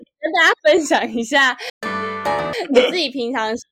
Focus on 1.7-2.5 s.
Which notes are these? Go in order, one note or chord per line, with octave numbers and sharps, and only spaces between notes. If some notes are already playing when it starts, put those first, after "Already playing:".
G2 A3 B4 D5 D6 A6
A4
D2 A3 D5 G#5 A#5
E2 D#4 E4 D#6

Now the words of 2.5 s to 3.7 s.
你自己平常